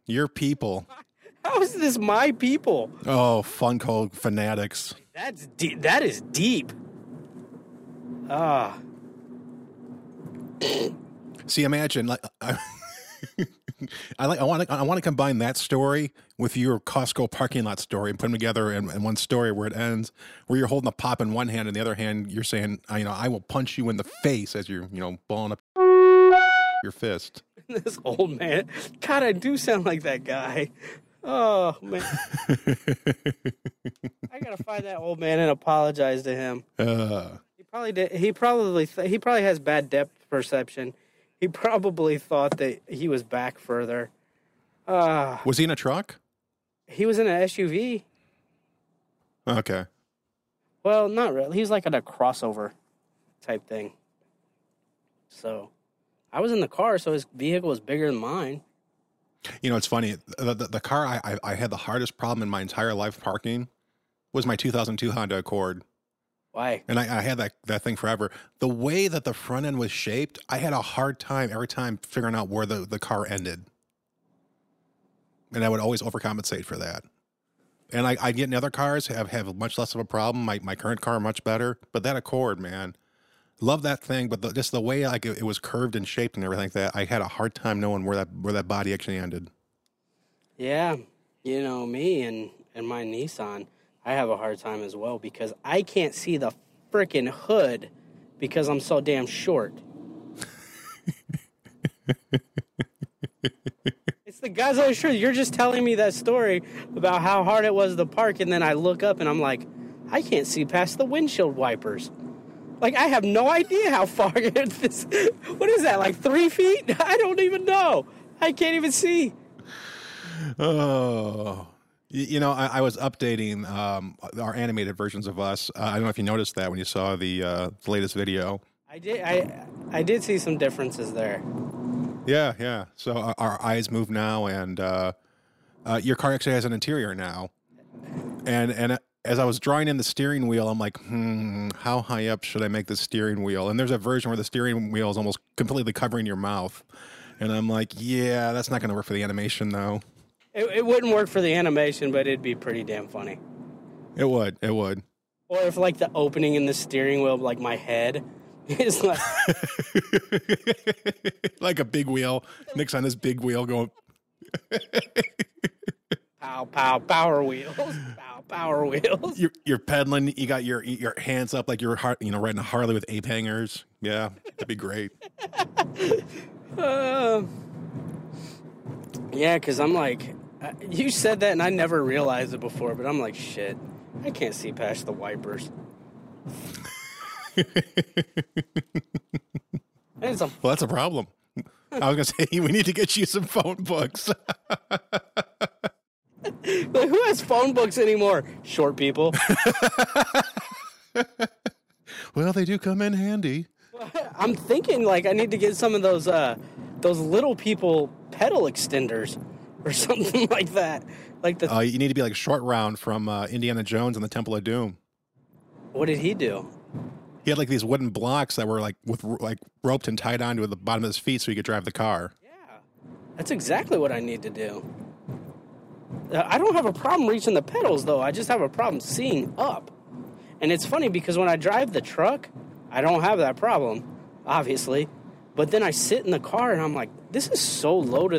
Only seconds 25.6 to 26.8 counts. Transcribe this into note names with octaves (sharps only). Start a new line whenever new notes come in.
F#4
F#5